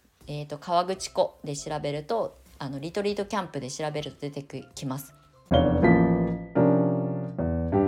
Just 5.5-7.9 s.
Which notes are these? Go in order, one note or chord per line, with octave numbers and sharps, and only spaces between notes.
F1 E2 D4 C#5 F5 G7
A1 E3 F3 A#3 F4 B6
C3 F3 C#4 D4 A#4
E2
G2 G4